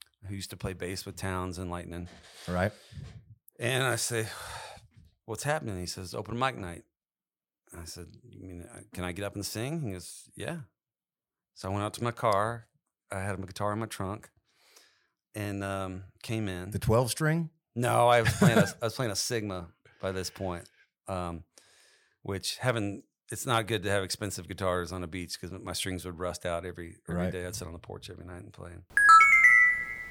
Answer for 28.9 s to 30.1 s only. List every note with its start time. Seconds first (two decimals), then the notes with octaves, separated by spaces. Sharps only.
28.97 G#6
29.09 E6
29.20 C#7
29.32 C7
29.44 B6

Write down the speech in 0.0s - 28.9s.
who used to play bass with Townes and Lightning. All right. And I say, what's happening? He says, open mic night. And I said, you mean, uh, can I get up and sing? He goes, yeah. So I went out to my car. I had my guitar in my trunk and um, came in. The 12 string? No, I was playing a, I was playing a Sigma by this point, um, which having it's not good to have expensive guitars on a beach because my strings would rust out every every day. Right. I'd sit on the porch every night and play.